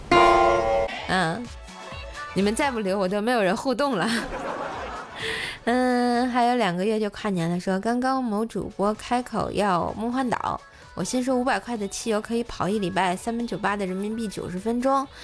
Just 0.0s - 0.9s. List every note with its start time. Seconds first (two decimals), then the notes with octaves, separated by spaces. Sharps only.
0.11 F#2 A2 F4 A#4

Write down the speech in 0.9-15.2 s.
嗯，你们再不留，我就没有人互动了。嗯，还有两个月就跨年了，说刚刚某主播开口要梦幻岛，我先说五百块的汽油可以跑一礼拜，三百九八的人民币九十分钟，